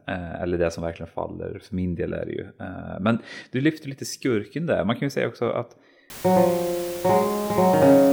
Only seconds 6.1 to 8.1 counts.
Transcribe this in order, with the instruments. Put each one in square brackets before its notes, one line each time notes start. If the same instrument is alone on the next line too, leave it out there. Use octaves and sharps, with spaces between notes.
[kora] F#3
F3
F#3 G#3
G#3
F#3
D#3
C#3